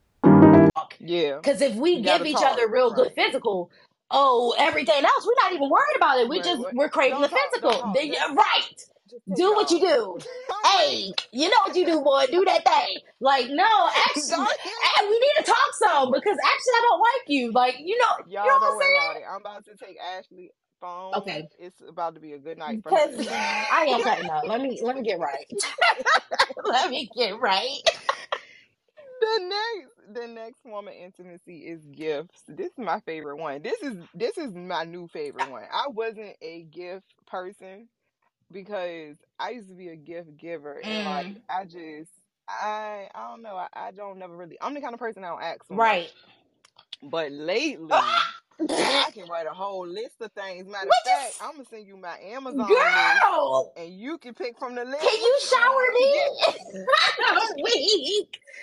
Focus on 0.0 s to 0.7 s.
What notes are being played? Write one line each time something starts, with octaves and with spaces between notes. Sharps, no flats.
G2 D#3 G3 A#3 C#4
D#4
E4